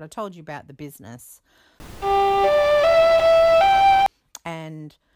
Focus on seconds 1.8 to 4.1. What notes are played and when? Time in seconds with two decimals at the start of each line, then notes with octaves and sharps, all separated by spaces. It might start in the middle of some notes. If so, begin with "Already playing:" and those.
2.04 G4
2.43 D5
2.83 E5
3.22 E5
3.61 G5